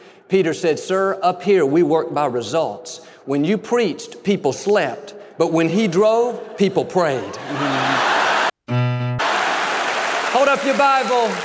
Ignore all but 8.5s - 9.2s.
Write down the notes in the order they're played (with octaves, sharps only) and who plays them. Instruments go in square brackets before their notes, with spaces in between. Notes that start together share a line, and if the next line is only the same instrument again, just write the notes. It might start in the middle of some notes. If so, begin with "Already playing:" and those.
[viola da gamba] B2